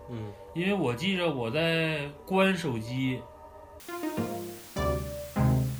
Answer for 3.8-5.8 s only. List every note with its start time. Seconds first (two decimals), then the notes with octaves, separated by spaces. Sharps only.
3.88 F4
4.03 D#4
4.17 G#2 F3 A#3 F4
4.76 D2 C3 G3 D5
5.36 D2 C3 D#3 G#3 C4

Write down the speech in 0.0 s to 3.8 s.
嗯，因为我记着我在关手机